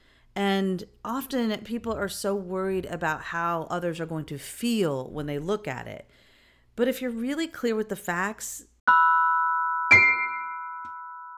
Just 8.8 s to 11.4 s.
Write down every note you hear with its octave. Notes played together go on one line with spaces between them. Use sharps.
B5 E6 F#6
C7 D7